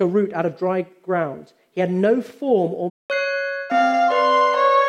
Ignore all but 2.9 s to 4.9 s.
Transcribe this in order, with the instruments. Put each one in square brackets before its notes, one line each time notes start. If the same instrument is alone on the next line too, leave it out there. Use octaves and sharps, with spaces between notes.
[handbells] C#5 F#6 C7
[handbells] C4 [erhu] F5
[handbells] B4 D5 [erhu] C6
[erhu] C#5